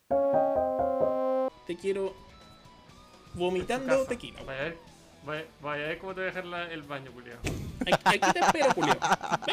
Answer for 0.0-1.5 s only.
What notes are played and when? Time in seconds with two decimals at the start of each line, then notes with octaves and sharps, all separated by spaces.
0.11 C#4 C#5 F5
0.33 D#5 G5
0.56 C4 D#5 G5
0.79 C#5 F5
1.01 C5 D#5